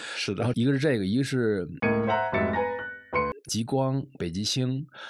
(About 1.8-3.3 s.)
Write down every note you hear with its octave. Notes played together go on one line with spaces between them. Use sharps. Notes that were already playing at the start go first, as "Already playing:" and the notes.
C#2 A2 A#3 G#6 C#7 D#7
C5 E5 F#5 A#5 F#6
F1 G#2 F#3 E5 A6 C#7
B4 G#5 A#5 A#6
F#6
D2 B4 C6 C#7